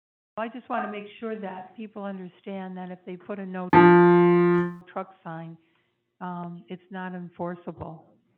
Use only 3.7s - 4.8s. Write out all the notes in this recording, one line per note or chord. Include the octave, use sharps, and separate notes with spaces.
F3